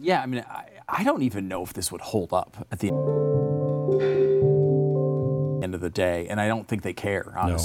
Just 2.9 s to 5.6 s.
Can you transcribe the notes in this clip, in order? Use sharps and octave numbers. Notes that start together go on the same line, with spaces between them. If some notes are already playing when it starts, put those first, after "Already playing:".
Already playing: D3 C4 A4 C5
A4
D3
C5
G4
G4
D3
C4
C5
D3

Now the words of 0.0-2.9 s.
Yeah, I mean, I, I don't even know if this would hold up at the